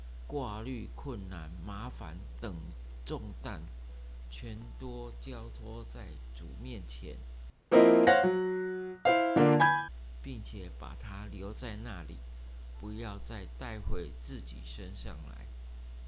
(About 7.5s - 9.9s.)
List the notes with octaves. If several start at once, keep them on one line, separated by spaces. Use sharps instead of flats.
F3 A#3 C4 E4 A#4 D#5
C5 C#5 F5 F#5 F#6 A#6
F#3
E4 C5 F5
D3 A#3 D4 F4
G#5 B5 G6 G#6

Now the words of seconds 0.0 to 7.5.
挂虑、困难、麻烦等重担，全都交托在主面前，